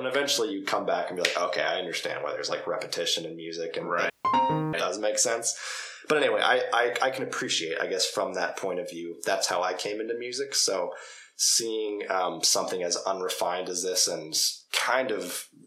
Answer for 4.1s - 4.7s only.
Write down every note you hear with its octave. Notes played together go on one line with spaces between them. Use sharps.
C6
C4 A#5
D#3